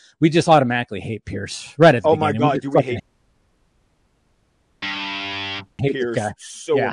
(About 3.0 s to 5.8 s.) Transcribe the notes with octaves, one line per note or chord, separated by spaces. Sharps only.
G2